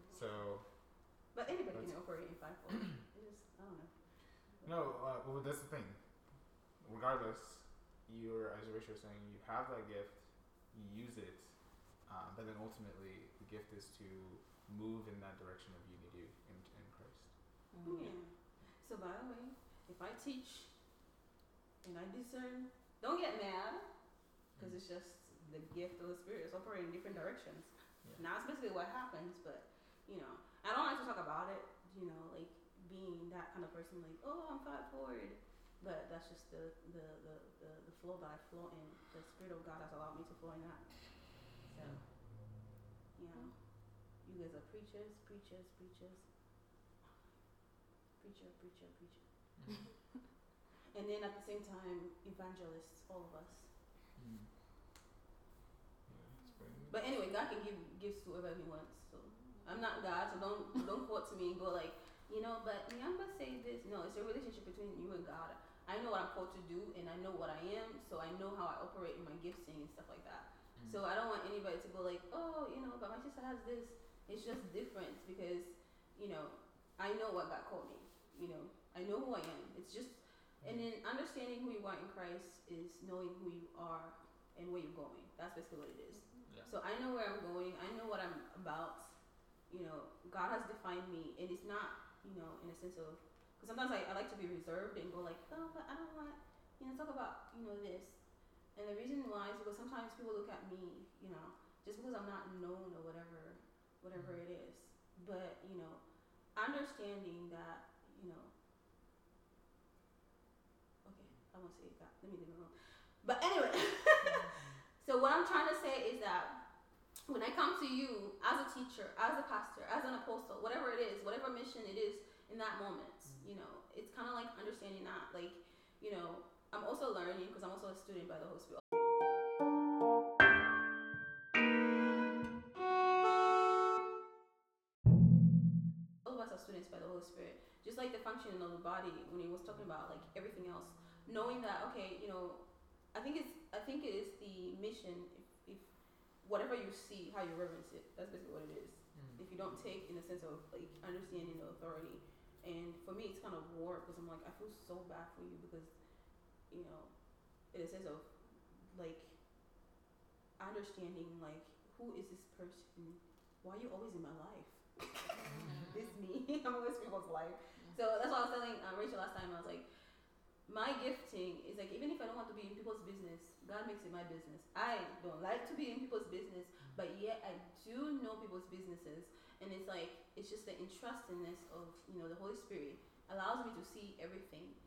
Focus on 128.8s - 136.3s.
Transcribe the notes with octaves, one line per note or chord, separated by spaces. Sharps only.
A#4
G5
D4
A#3
A3 D4 G6
A#3 D#4 G4 A#4 B4
F#4
A4
B2 E3 F3 A3